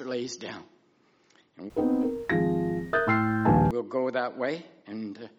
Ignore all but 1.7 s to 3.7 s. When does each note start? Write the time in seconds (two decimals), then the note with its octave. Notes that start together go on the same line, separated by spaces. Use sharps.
1.76 B3 C4 D#4 B4
2.03 A#4
2.29 G#1 F3 G#4 A#6
2.93 A#4 E5 D#6 F#6 G6 A6
3.07 A2 G5 C6 E6 F6 C7
3.45 D#1 A#1 D#2 B4 G#5 A5